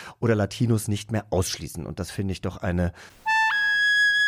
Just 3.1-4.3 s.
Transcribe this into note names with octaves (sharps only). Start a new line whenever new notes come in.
A5
G#6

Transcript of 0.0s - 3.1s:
oder Latinos nicht mehr ausschließen. Und das finde ich doch eine